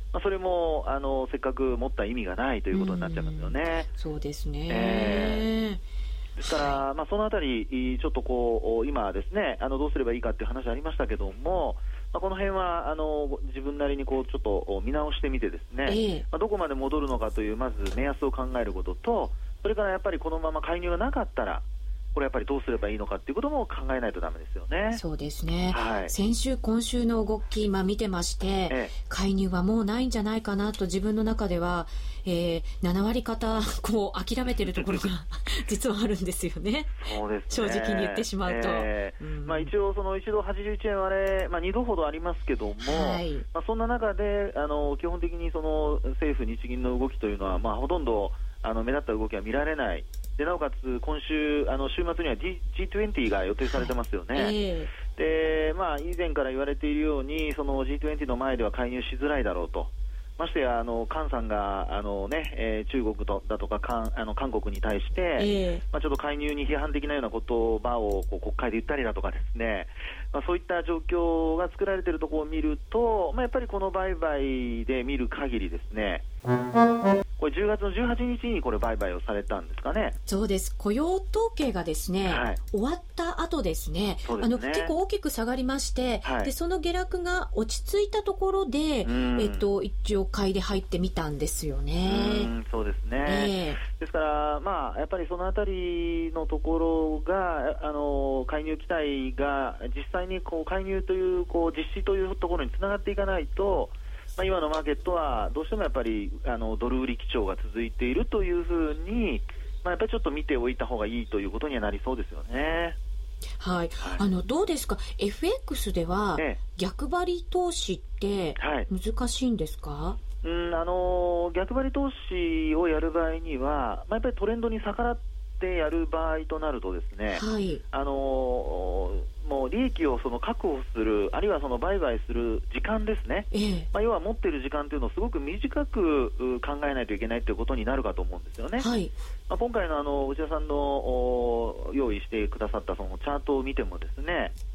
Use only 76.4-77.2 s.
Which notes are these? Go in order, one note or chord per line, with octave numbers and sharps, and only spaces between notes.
B2
A#3
G3